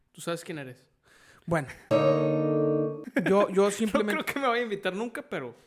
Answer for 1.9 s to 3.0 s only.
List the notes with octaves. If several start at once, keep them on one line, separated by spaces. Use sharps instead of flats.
D3 A#3 D#4 A4 C#5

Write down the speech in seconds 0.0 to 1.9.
Tú sabes quién eres. Bueno,